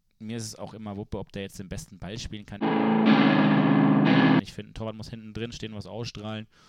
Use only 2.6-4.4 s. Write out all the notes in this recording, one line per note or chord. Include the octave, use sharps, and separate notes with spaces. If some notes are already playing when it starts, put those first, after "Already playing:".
Already playing: A3 C#4 E4 G#4
C3 D#3 G#3 C#4 E4
C3 E3 G#3